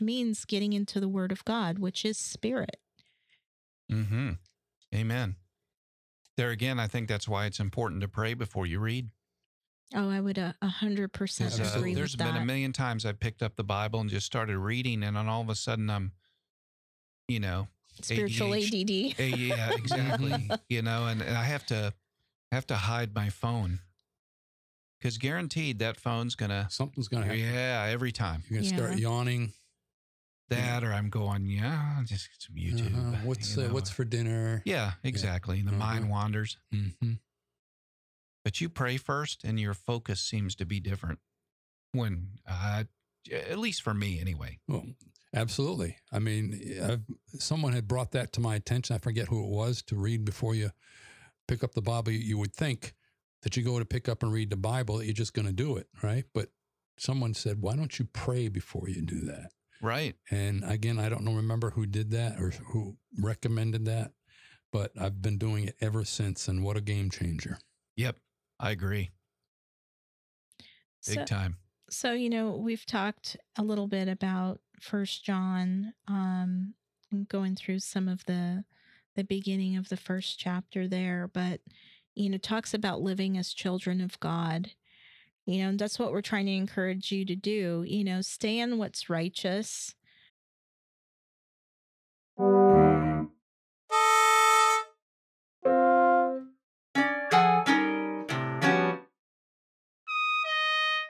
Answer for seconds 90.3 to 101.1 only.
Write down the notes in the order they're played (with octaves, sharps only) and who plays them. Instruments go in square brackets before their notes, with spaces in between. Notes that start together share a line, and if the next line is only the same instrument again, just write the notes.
[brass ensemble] G3 B3
[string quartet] D#2
[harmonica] A4 D#5
[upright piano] C4 [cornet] F4
[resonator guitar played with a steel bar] C#4 D5
F3 G#4 A4 F#5 G#5
G3 C#4 D#4 A#4
A2 C3
F3 G3 B3 C#4 F#4
[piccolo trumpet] D#6
D#5